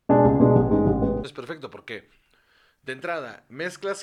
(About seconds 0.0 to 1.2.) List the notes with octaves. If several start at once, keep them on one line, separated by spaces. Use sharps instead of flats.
B2 G#3 D4 G#4
C#2
B2 G#3 D4 G#4
A1
G#2 G#3 B3
A1
G#3 B3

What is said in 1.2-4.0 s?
es perfecto porque, de entrada, mezclas